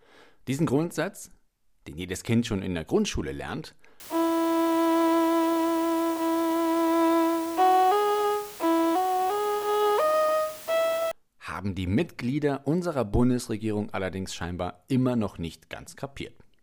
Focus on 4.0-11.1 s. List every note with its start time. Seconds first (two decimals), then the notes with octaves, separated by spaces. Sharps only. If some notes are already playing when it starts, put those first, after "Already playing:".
4.12 E4
6.19 E4
7.58 F#4
7.92 G#4
8.61 E4
8.96 F#4
9.30 G#4
9.65 G#4
9.99 D#5
10.69 E5